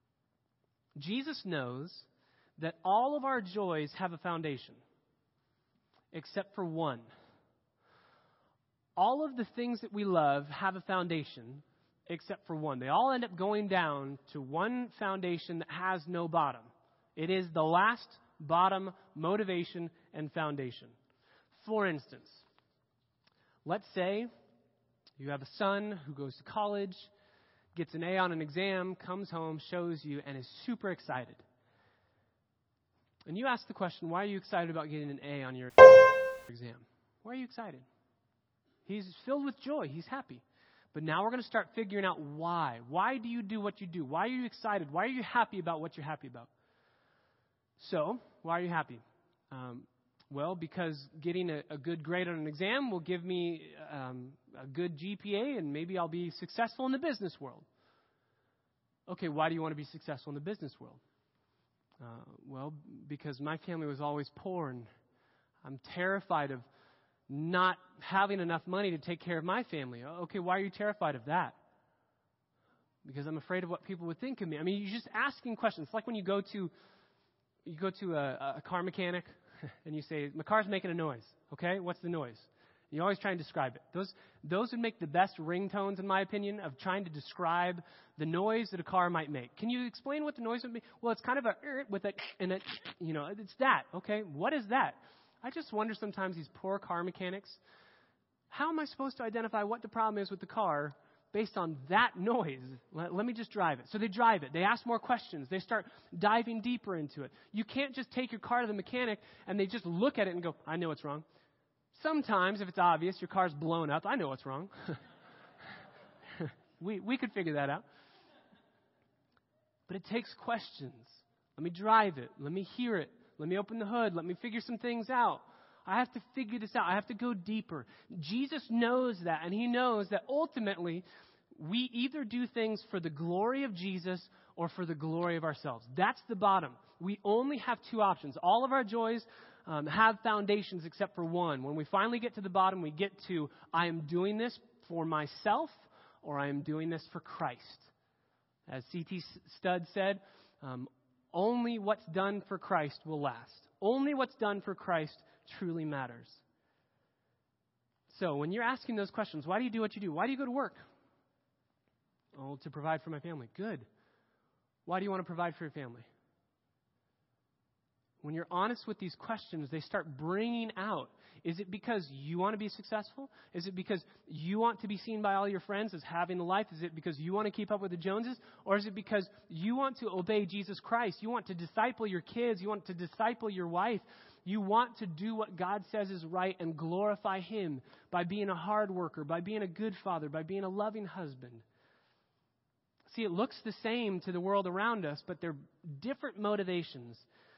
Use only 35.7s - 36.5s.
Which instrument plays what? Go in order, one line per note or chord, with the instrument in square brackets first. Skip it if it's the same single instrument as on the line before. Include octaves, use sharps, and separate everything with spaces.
[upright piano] C5